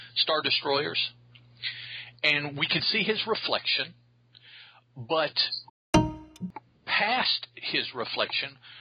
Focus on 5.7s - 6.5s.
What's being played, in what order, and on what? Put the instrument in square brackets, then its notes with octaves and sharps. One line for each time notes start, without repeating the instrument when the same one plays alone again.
[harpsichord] D#4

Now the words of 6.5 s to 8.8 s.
past his reflection,